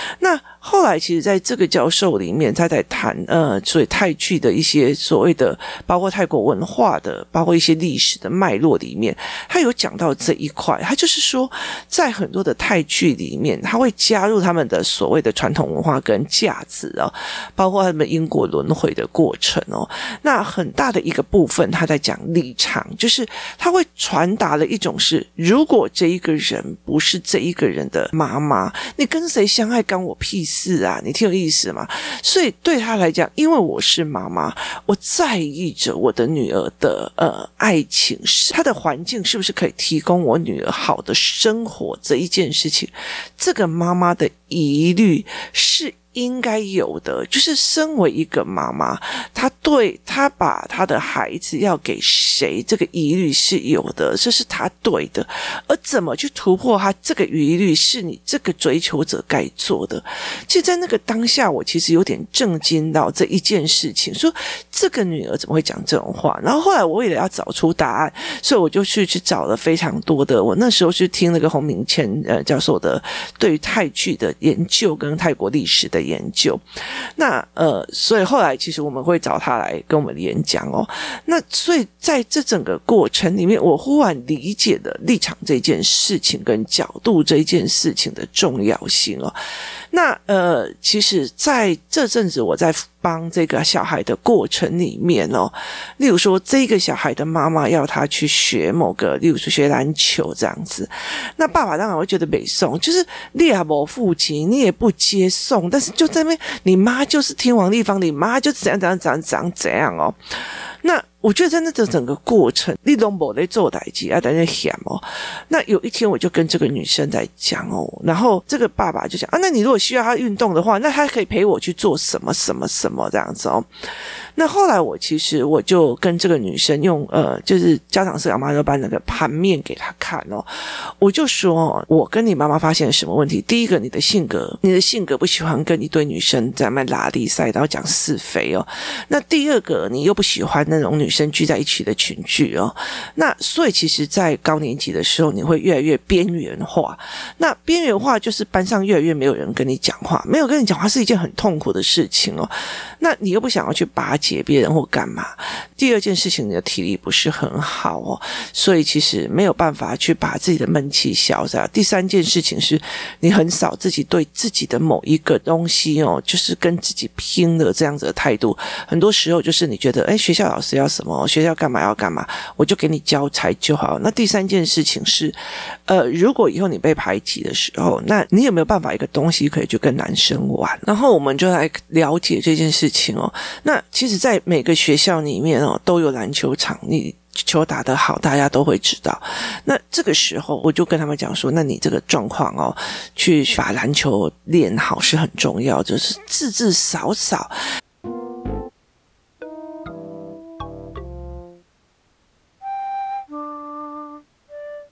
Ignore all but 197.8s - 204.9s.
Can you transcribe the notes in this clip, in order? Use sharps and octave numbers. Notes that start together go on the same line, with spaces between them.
A#3 B3 F4
G#1 G#2 C4 A4
D#4 E4 B4
G2 E3 F3 G#3 F5 D#6 F6
D#1 G2 G#5 C#6 G6
C2 F3 G4 C#6
G5
D4
D5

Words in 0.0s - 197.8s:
那。后来，其实在这个教授里面，他在谈呃，所以泰剧的一些所谓的，包括泰国文化的，包括一些历史的脉络里面，他有讲到这一块。他就是说，在很多的泰剧里面，他会加入他们的所谓的传统文化跟价值啊，包括他们因果轮回的过程哦。那很大的一个部分，他在讲立场，就是他会传达了一种是：如果这一个人不是这一个人的妈妈，你跟谁相爱，干我屁事。是啊，你挺有意思嘛。所以对他来讲，因为我是妈妈，我在意着我的女儿的呃爱情，她的环境是不是可以提供我女儿好的生活这一件事情，这个妈妈的疑虑是。应该有的，就是身为一个妈妈，她对她把她的孩子要给谁，这个疑虑是有的，这是她对的。而怎么去突破她这个疑虑，是你这个追求者该做的。其实，在那个当下，我其实有点震惊到这一件事情，说这个女儿怎么会讲这种话？然后后来我为了要找出答案，所以我就去去找了非常多的。我那时候去听那个洪明谦呃教授的对于泰剧的研究跟泰国历史的。研究，那呃，所以后来其实我们会找他来跟我们演讲哦。那所以在这整个过程里面，我忽然理解了立场这件事情跟角度这件事情的重要性哦。那呃，其实在这阵子我在帮这个小孩的过程里面哦，例如说这个小孩的妈妈要他去学某个，例如说学篮球这样子，那爸爸当然会觉得没送，就是你也没父亲你也不接送，但是就在那边，你妈就是天王地方，你妈就怎样怎样怎样怎样怎样哦，那。我觉得在那个整个过程，你都没在做代志啊，在那想哦。那有一天，我就跟这个女生在讲哦，然后这个爸爸就讲啊，那你如果需要他运动的话，那他可以陪我去做什么什么什么这样子哦。那后来我其实我就跟这个女生用呃，就是家长式妈妈就把那个盘面给她看哦，我就说，我跟你妈妈发现什么问题？第一个，你的性格，你的性格不喜欢跟一堆女生在那拉力赛，然后讲是非哦。那第二个，你又不喜欢那种女生聚在一起的群聚哦。那所以其实，在高年级的时候，你会越来越边缘化。那边缘化就是班上越来越没有人跟你讲话，没有跟你讲话是一件很痛苦的事情哦。那你又不想要去巴结。别人或干嘛？第二件事情，你的体力不是很好哦，所以其实没有办法去把自己的闷气消下。第三件事情是，你很少自己对自己的某一个东西哦，就是跟自己拼的这样子的态度。很多时候就是你觉得，哎，学校老师要什么，学校干嘛要干嘛，我就给你教材就好。那第三件事情是，呃，如果以后你被排挤的时候，那你有没有办法一个东西可以去跟男生玩？然后我们就来了解这件事情哦。那其实。在每个学校里面哦，都有篮球场，你球打得好，大家都会知道。那这个时候，我就跟他们讲说：“那你这个状况哦，去把篮球练好是很重要，就是至至少少。”